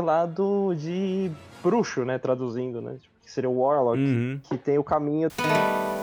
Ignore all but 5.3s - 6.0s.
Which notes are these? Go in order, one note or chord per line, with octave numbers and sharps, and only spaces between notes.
B3
D#3
A3
G3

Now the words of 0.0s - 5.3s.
lado de bruxo, né? Traduzindo, né? Tipo, que seria o Warlock, uhum. que tem o caminho